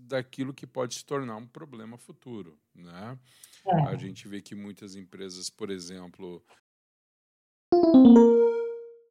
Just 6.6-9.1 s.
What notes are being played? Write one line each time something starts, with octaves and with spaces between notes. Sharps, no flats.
F4
E4
C4
A#3
A#4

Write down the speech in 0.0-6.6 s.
daquilo que pode se tornar um problema futuro, né? É. A gente vê que muitas empresas, por exemplo,